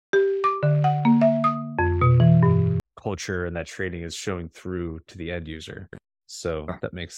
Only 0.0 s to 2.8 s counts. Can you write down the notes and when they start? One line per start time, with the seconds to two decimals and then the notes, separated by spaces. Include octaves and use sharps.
0.13 G4
0.44 D6
0.63 D3
0.84 F#5
1.05 A#3
1.21 E5
1.44 D#6
1.79 F2
2.01 B2
2.20 E3
2.43 G2